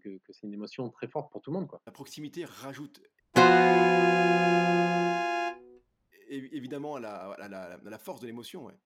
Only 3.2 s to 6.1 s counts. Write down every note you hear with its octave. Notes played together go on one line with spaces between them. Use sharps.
F3 B3 F4 F#4 C5 G#5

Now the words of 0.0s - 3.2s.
c'est une émotion très forte pour tout le monde, quoi. La proximité rajoute